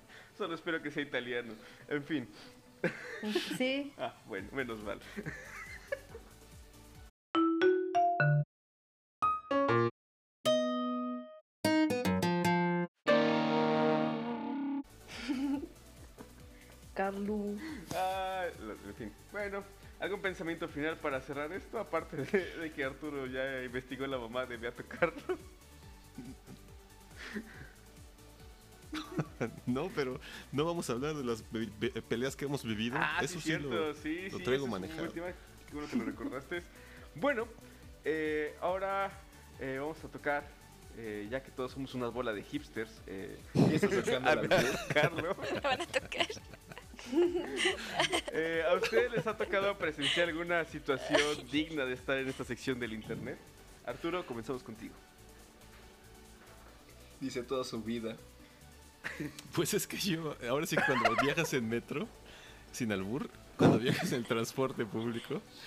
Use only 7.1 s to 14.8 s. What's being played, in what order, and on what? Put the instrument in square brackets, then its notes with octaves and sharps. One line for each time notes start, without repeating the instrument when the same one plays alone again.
[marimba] E4
F#4
F5
D3
[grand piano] D#6
C#4
A#2
[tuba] B3 [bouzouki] D#5
[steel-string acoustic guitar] D#4
B3
F#2
F3
F3
[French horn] D#3 [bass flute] A#3 [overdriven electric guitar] C#4 D#4 [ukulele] C5 D5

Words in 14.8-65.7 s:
Carlu. Ah, en fin. Bueno, ¿algún pensamiento final para cerrar esto? Aparte de, de que Arturo ya investigó la mamá de Beato Carlos. No, pero no vamos a hablar de las peleas que hemos vivido. Ah, Eso sí, sí, cierto. lo, sí, lo sí, traigo es manejado. última. Bueno que lo recordaste. bueno, eh, ahora eh, vamos a tocar, eh, ya que todos somos una bola de hipsters, eh, Y Beato luz. Carlos. Van a tocar. Eh, ¿A ustedes les ha tocado presenciar alguna situación digna de estar en esta sección del internet? Arturo, comenzamos contigo. Dice toda su vida. Pues es que yo, ahora sí que cuando viajas en metro, sin albur, cuando viajas en transporte público,